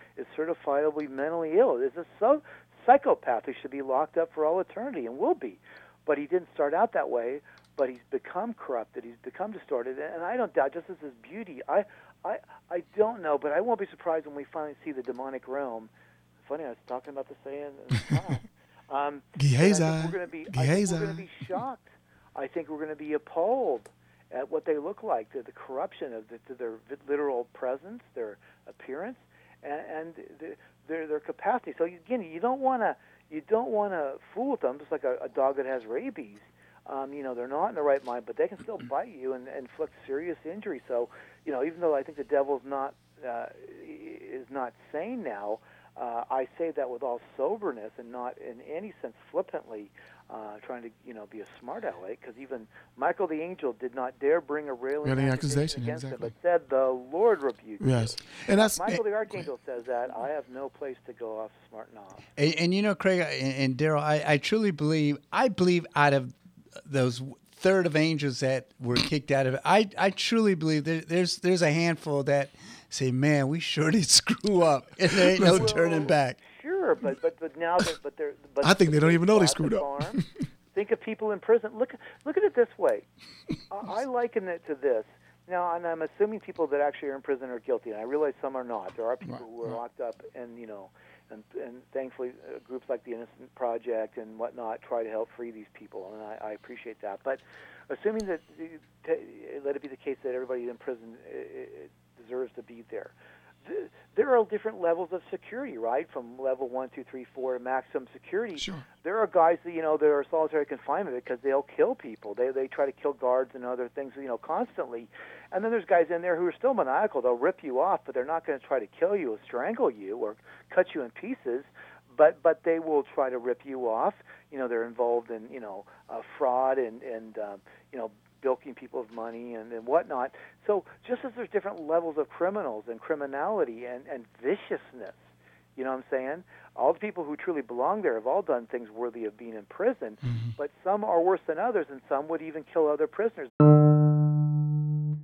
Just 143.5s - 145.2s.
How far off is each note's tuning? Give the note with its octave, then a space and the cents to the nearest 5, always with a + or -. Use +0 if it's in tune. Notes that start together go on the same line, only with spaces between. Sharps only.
D3 +35 E6 +0